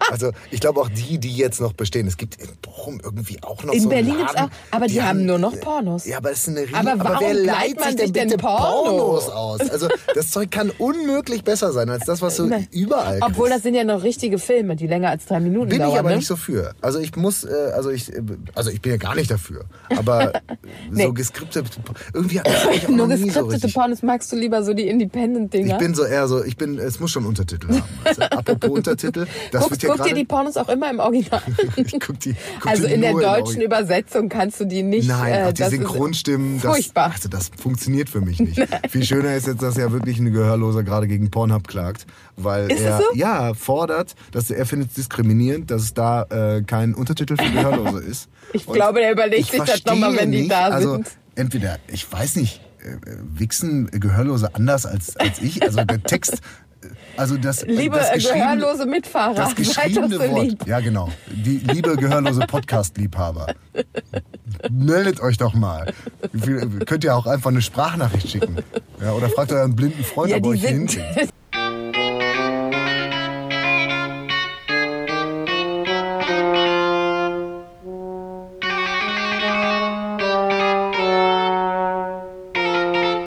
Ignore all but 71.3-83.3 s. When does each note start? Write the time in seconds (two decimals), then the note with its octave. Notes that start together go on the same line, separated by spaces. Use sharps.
71.54 A#2 G4
71.94 B2 G#4
72.22 F#4
72.34 C3 G4
72.72 C#3 F4
72.86 F#4
72.99 F4
73.13 E4
73.52 E4
73.64 F4
73.78 E4
73.90 F4
74.30 F#4
74.69 D3 G#4
75.08 D#3 G4
75.48 F3 F#4
75.87 F#3 E4
76.21 D4
76.26 F3 D#4
76.56 F#4
76.66 F4
77.83 F#3
78.63 F#3 F#4
78.70 G4
78.78 F#4
78.86 G4
78.94 F#4
79.01 G#3 G4
79.09 F#4
79.17 G4
79.25 F#4
79.31 G4
79.40 G#3 F#4
79.48 G4
79.55 F#4
79.62 G4
79.70 F#4
79.80 G#3
80.21 G3 G4
80.52 G4
80.59 G#4
80.94 A#4
80.98 F#3 A4
82.56 F3 A#4
82.65 A4
82.74 A#4
82.95 A#4
83.03 A4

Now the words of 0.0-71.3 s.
Also ich glaube auch die, die jetzt noch bestehen. Es gibt in Bochum irgendwie auch noch In so einen Berlin gibt's Laden, auch, aber die haben nur noch Pornos. Ja, aber es ist eine Rie- Aber warum wer leiht sich denn denn bitte Porno? Pornos aus? Also das Zeug kann unmöglich besser sein als das, was du Nein. überall Obwohl kriegst. das sind ja noch richtige Filme, die länger als drei Minuten bin dauern. ich aber ne? nicht so für. Also ich muss, äh, also ich, äh, also ich bin ja gar nicht dafür. Aber Nee. so geskriptet, irgendwie mich auch Nur so geskriptete richtig. Pornos magst du lieber so die Independent-Dinger. Ich bin so eher so, ich bin, es muss schon Untertitel haben. Du? Apropos Untertitel, das Guck, guck dir die Pornos auch immer im Original. ich guck die, guck also in der deutschen Origi- Übersetzung kannst du die nicht. Nein, äh, die Synchronstimmen, das, Furchtbar. also das funktioniert für mich nicht. Viel schöner ist jetzt, dass ja wirklich ein Gehörloser gerade gegen Pornhub klagt, weil Ist er so? ja fordert, dass er findet es diskriminierend, dass es da äh, kein Untertitel für Gehörlose ist. Ich Und glaube, der überlegt ich sich das nochmal, wenn die nicht, da also, sind. Entweder, ich weiß nicht, äh, wichsen Gehörlose anders als, als ich, also der Text, äh, also das, Liebe das gehörlose Mitfahrer, das geschriebene so Wort. lieb. Ja, genau. Die liebe gehörlose Podcast-Liebhaber. Meldet euch doch mal. Ihr Könnt ihr auch einfach eine Sprachnachricht schicken. Ja, oder fragt euren blinden Freund, Ja, ob euch sind, hinkriegt.